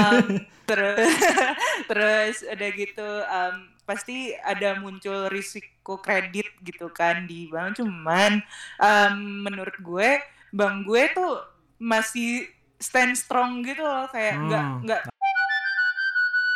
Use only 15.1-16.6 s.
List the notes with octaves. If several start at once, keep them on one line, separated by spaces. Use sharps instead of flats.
G5
F#6
A6
G6
F#6
G6
F#6
F#6